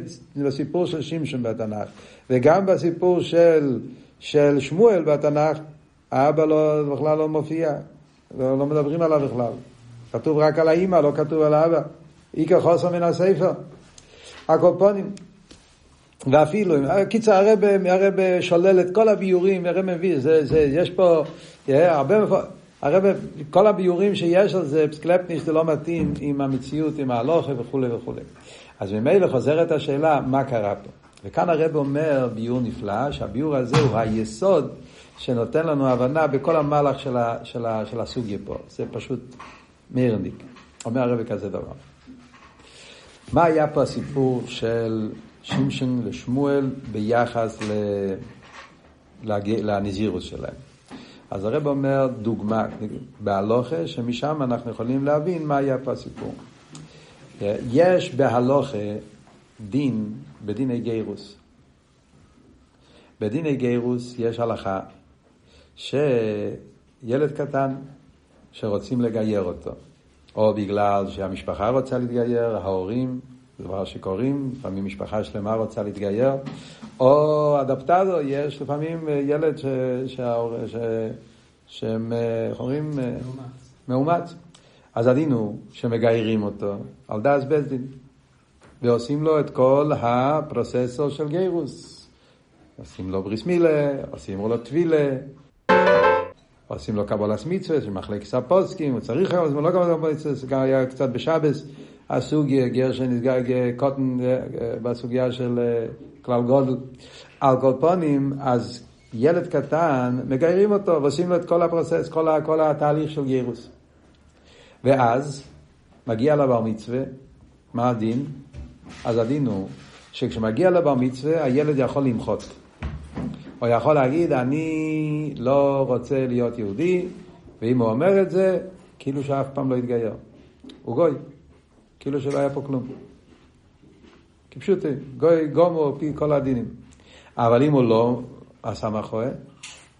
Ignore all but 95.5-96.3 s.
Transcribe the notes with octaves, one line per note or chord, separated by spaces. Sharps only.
F#3 A4 C5
B4 D5
F#2
A4 C5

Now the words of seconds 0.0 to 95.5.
בסיפור של שמשון בתנ"ך וגם בסיפור של של שמואל בתנ"ך, האבא לא, בכלל לא מופיע, לא, לא מדברים עליו בכלל. כתוב רק על האימא, לא כתוב על האבא. איקר חוסר מן הספר. הקופונים. ואפילו, קיצר הרב, הרב שולל את כל הביורים, הרב מביא, זה, זה, יש פה הרבה, הרב, כל הביורים שיש על זה, פסקלפניש זה לא מתאים עם המציאות, עם ההלוכה וכולי וכולי. אז ממילא חוזרת השאלה, מה קרה פה? וכאן הרב אומר ביור נפלא, שהביור הזה הוא היסוד שנותן לנו הבנה בכל המהלך של, ה, של, ה, של הסוגיה פה. זה פשוט מאירניק. אומר הרב כזה דבר. מה היה פה הסיפור של שמשון לשמואל ביחס לנזירוס שלהם? אז הרב אומר דוגמה בהלוכה, שמשם אנחנו יכולים להבין מה היה פה הסיפור. יש בהלוכה דין, בדיני גירוס. בדיני גירוס יש הלכה שילד קטן שרוצים לגייר אותו, או בגלל שהמשפחה רוצה להתגייר, ההורים, דבר שקורים, לפעמים משפחה שלמה רוצה להתגייר, או אדפטדו, יש לפעמים ילד ש... שההור... ש... שהם, איך אומרים? מאומץ. אז הדין הוא שמגיירים אותו על דס בית ועושים לו את כל הפרוססור של גיירוס. עושים לו בריס מילה, עושים לו טבילה,